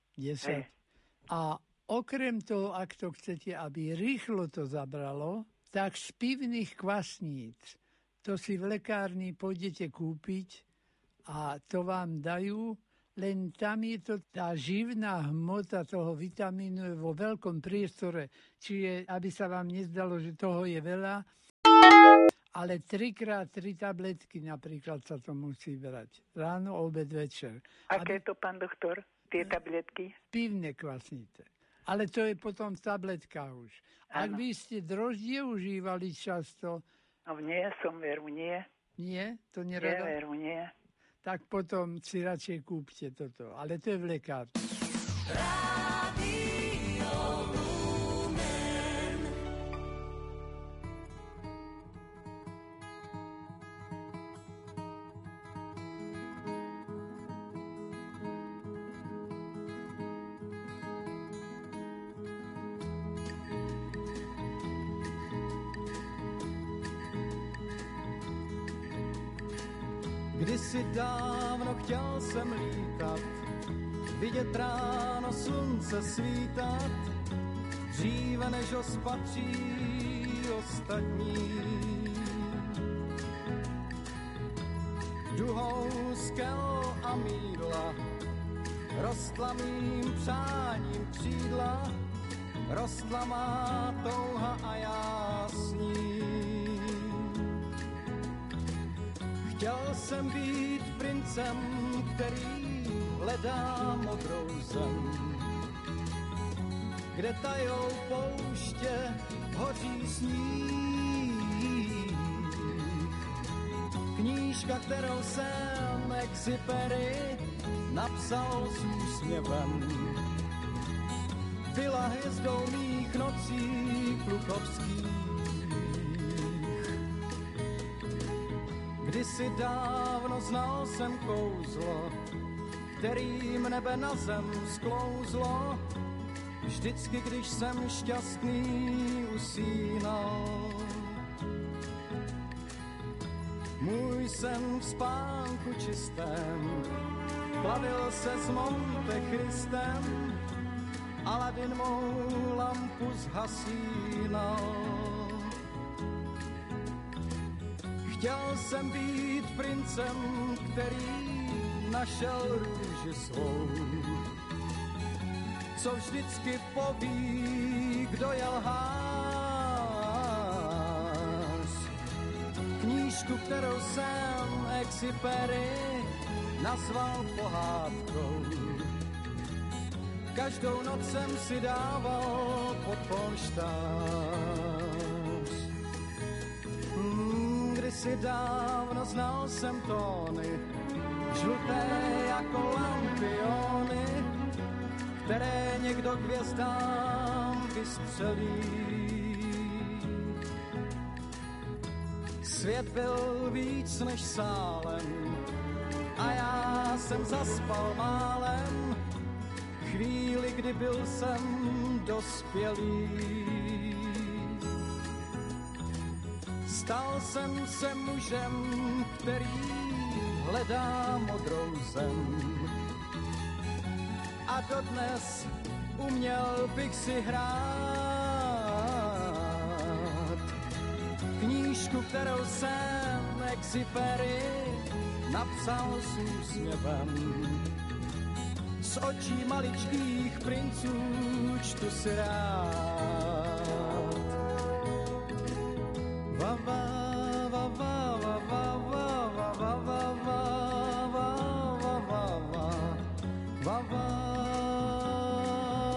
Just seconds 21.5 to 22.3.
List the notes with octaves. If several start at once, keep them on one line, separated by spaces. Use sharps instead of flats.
E4 A4
F#4
G#4
A4 C5 D#5 F#5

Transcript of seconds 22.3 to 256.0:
ale trikrát tri tabletky napríklad sa to musí brať. Ráno, obed, večer. Aké to, pán doktor, tie tabletky? Pivné kvasnice. Ale to je potom v tabletkách už. Ak Áno. by ste droždie užívali často, No nie, som veru, nie. nie, to Nie, nerada, veru, nie. Tak potom si radšej kúpte toto. Ale to je v lekárni. Dávno chtěl jsem lítat, vidět ráno slunce svítat, dříve než ho spatří ostatní. Duhou skel a mídla, rostla mým přáním křídla, rostla má touha a já s. Chtěl jsem být princem, který hledá modrou zem, kde tajou pouště hoří sníh. Knížka, kterou jsem Exupery napsal s úsměvem, byla hvězdou mých nocí klukovských. Kdysi dávno znal jsem kouzlo, kterým nebe na zem sklouzlo, vždycky, když jsem šťastný usínal. Můj jsem v spánku čistém, plavil se s Monte Christem, Aladin mou lampu zhasínal. Chtěl jsem být princem, který našel růži svou. Co vždycky poví, kdo je lhář. Knížku, kterou jsem Exupery nazval pohádkou Každou noc jsem si dával pod polštář. Kdysi dávno znal jsem tóny, žluté jako lampiony, které někdo k hvězdám vystřelí. Svět byl víc než sálem a já jsem zaspal málem, chvíli, kdy byl jsem dospělý. Stal jsem se mužem, který hledá modrou zem. A dodnes uměl bych si hrát knížku, kterou jsem Exupery napsal s úsměvem z očí maličkých princů čtu si rád.